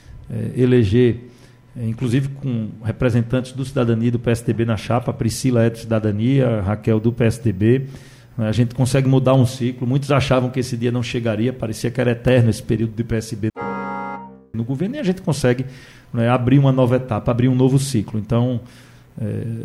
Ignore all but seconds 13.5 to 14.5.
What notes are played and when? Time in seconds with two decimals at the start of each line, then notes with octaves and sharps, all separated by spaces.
13.57 C2 B3 C#4 G#4 A#4 A#5